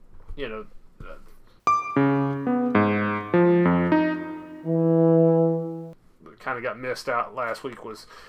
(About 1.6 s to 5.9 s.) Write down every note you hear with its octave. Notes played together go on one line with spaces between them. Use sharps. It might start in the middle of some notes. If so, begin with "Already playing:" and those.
D6
C#3
B3
G#2
F3
F2
D#4
E3